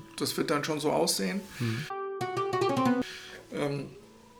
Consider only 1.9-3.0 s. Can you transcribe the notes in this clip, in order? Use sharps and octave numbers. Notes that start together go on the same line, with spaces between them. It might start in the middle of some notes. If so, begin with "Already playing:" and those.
Already playing: G4
F#4
G4
F#4
G4
C#4
C4
B3